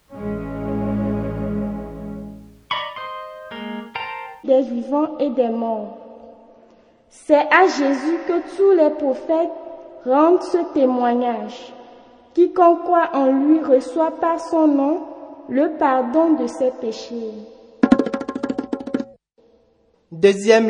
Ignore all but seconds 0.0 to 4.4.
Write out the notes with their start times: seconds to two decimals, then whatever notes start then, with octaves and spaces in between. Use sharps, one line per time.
0.13 A1 E3 G#3 C#4
2.71 D5 D#5 A#5 B5 C#6
2.96 C5 D#5 C6
3.51 G#3 A#3 A#4
3.95 A#4 C5 G5 A5 A#5